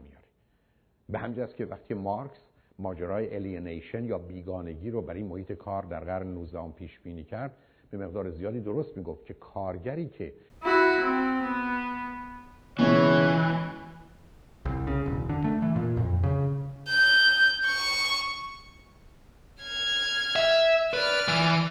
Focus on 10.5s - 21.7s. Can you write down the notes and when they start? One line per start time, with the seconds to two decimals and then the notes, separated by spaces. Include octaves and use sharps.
10.62 E4 F#4
11.00 C4
11.43 B3
12.79 C#2 B2 E3 C#5
14.65 C2
14.87 C#3
15.06 E1
15.29 D3
15.44 A3
15.62 E3
15.76 A#2
15.97 F2
16.23 C#3
16.89 G6
17.66 C#6
19.62 F6 G#6
20.36 E5
20.93 B4 D5 F6
21.28 E3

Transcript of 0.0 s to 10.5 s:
میاره. به همجاست که وقتی مارکس ماجرای الینیشن یا بیگانگی رو برای محیط کار در قرن 19 پیش بینی کرد به مقدار زیادی درست می‌گفت که کارگری که